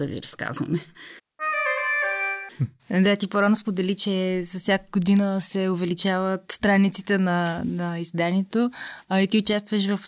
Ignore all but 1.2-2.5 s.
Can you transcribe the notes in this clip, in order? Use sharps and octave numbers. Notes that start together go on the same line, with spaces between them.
D#5
D5
C5
D5
G4